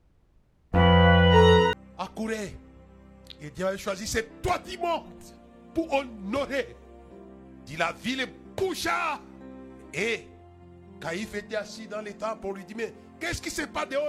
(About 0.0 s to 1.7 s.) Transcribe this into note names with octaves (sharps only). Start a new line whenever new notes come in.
F2 B4 F5
A4 A#5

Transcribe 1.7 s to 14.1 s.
accouraient. Et Dieu avait choisi ce toit du monde pour honorer. Dit la ville boucha. Et Caïphe était assis dans les temple. On lui dit Mais qu'est-ce qui se passe dehors?